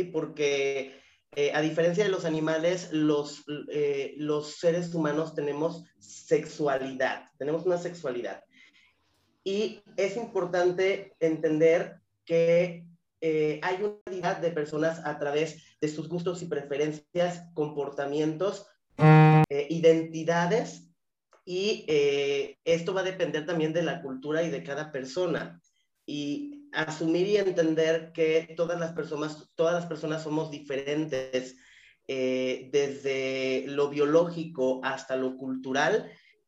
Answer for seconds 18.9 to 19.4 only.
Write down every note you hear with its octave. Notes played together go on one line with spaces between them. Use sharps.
D#3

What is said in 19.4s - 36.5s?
identidades, y esto va a depender también de la cultura y de cada persona. Y asumir y entender que todas las personas, todas las personas somos diferentes, eh, desde lo biológico hasta lo cultural,